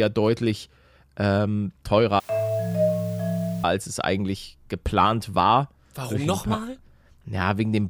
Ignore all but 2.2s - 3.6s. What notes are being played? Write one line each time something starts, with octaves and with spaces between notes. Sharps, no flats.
A2 E5
F3
D#5
A2
F3 E5